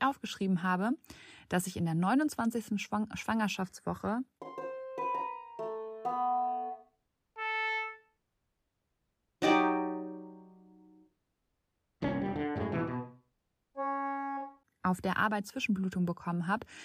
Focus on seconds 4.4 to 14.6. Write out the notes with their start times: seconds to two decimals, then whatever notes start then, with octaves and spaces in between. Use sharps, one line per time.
4.42 C6
4.58 C5
4.98 B4
5.14 A#5
5.59 A3
6.05 B3
7.38 A4
9.42 F#3 D#4 G4 D5
12.02 G1 C2 A#2 C#4
12.21 E1 G3
12.36 D3
12.56 F#2 A2 G#3
12.72 D1 B2 E3
12.87 B2
13.77 C#4 C#5